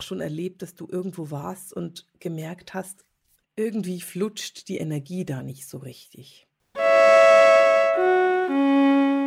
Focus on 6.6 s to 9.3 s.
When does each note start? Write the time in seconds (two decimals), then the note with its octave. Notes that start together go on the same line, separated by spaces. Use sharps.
6.81 C#5 E5
7.97 F#4
8.52 C#4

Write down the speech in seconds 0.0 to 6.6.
schon erlebt, dass du irgendwo warst und gemerkt hast, irgendwie flutscht die Energie da nicht so richtig.